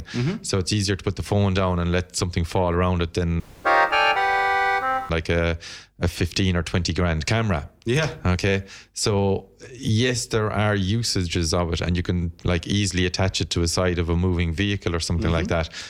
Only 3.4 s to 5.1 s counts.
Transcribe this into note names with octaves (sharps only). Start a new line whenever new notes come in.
D#4 F4 G4 A#4 C5 C#5
A4 D5 G5 G#5 F6
G4 B4 F#5
C4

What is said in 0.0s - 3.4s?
Mm-hmm. So it's easier to put the phone down and let something fall around it than